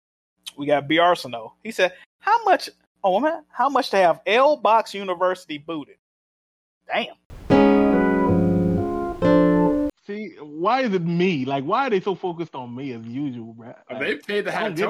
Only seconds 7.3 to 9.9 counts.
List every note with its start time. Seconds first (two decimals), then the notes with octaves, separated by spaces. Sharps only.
7.50 G#3 B3 C#4 D#4
7.93 F#3 B4
8.29 G2 F3
8.78 F4
9.22 F3 D4 A4 C5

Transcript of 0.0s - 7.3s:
we got B Arsenal. He said, "How much? Oh man, how much to have L Box University booted?" Damn.